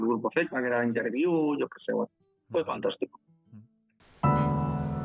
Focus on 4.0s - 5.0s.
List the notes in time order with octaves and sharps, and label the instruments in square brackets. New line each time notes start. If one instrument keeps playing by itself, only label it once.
[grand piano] E1 D2 D3 B3 B5 E6